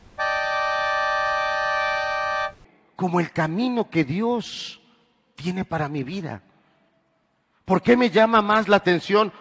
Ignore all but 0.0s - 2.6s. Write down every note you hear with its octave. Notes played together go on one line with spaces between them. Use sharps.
D5 D#5 G5 A5 D6